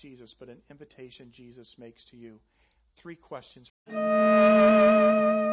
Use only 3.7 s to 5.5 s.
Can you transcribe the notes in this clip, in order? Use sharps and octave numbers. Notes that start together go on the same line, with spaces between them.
A3 D#5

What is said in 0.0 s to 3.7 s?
Jesus, but an invitation Jesus makes to you. Three questions